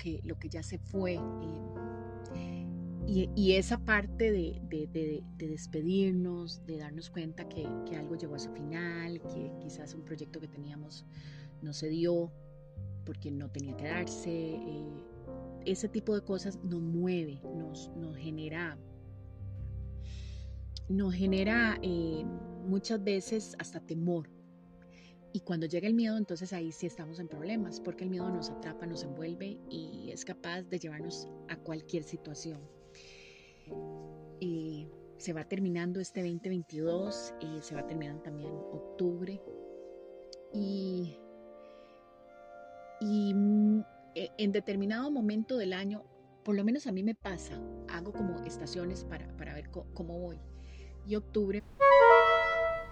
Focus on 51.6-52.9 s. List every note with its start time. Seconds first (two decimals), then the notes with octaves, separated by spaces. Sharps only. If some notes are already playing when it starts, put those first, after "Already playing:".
51.81 C#5
51.91 B5
52.00 A#4
52.10 E5